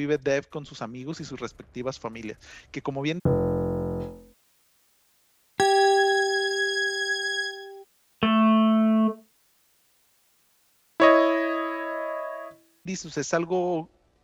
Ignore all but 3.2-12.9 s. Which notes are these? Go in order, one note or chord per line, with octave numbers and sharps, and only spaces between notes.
F1
G4 G#6
A3
E4 C#5 D#5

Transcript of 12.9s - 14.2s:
dices, es algo